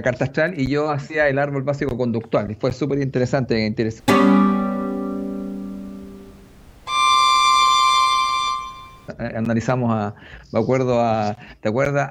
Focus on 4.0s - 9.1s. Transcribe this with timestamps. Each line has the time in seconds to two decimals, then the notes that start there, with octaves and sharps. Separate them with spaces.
4.08 G3 B3 C#4
6.90 C6 D6